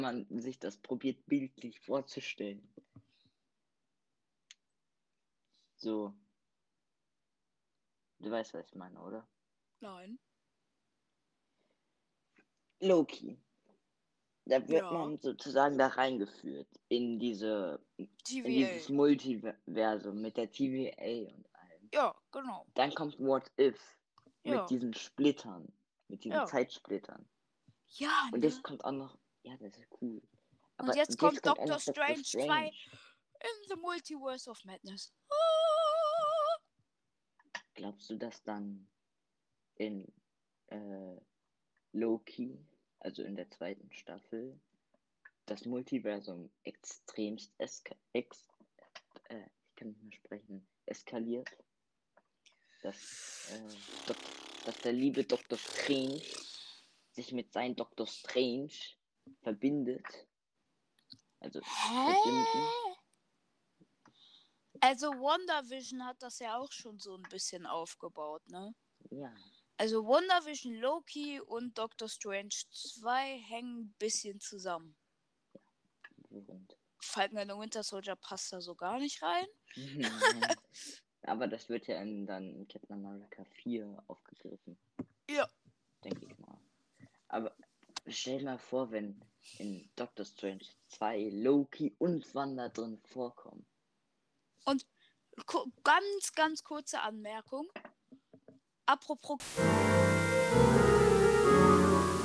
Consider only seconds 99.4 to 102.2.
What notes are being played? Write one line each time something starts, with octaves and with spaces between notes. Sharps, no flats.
G2 E3 A3 A#4 C5
C#2 C3 F3 A#3 A4 B4
G#4 A#4
G4 A4
G#4 A#4
F2 D3 F#3 A#3 C#4 F#4 G#4
F4 G4
E4 F#4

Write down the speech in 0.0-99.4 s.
man sich das probiert, bildlich vorzustellen. So. Du weißt, was ich meine, oder? Nein. Loki. Da wird Ja. man sozusagen da reingeführt in diese in dieses. Multiversum mit der TVA und allem. Ja, genau. Dann kommt What If Ja. mit diesen Splittern, mit diesen Ja. Zeitsplittern. Ja, Und ne? jetzt kommt auch noch, ja, das ist cool. Und jetzt kommt Doctor noch Strange 2 in the Multiverse of Madness. Glaubst du, dass dann in äh, Loki, also in der zweiten Staffel, das Multiversum extremst eska ex äh, ich kann nicht mehr sprechen, eskaliert? Dass, äh, dass der liebe Dr. Strange sich mit seinem Dr. Strange verbindet. Also verbinden. Also WandaVision hat das ja auch schon so ein bisschen aufgebaut, ne? Ja. Also WandaVision, Loki und Doctor Strange 2 hängen ein bisschen zusammen. Und Falcon and the Winter Soldier passt da so gar nicht rein. Aber das wird ja in, dann in Captain America 4 aufgegriffen, Ja. denke ich mal. Aber stell dir mal vor, wenn in Doctor Strange 2 Loki und Wanda drin vorkommen. Ku- Ganz, ganz kurze Anmerkung. Apropos